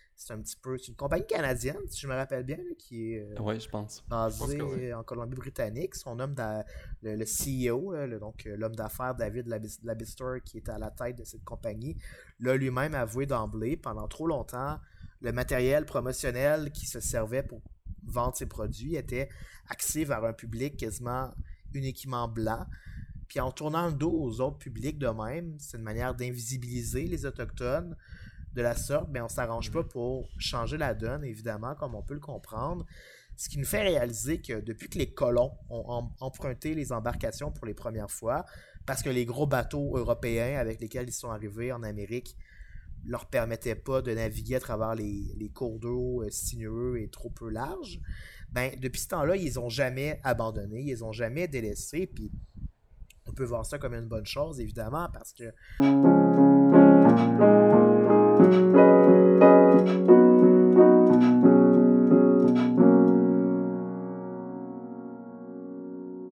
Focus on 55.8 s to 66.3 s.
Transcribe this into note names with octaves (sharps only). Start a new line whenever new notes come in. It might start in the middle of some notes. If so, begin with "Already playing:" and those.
Already playing: C#3
F3 G#3 C#4
C#3
F3 G#3 C#4
A#2
G#3 D#4 G#4
A#2
G#3 D#4 G#4
F#3
C#4 G#4 B4 D#5
F#3
C#4 G#4 B4 D#5
F#3
B3 D#4 F#4
F#3
B3 D#4 F#4
B2
F#3 C#4 G#4
B2
F#3 C#4 G#4
B2
F#3 A#3 C#4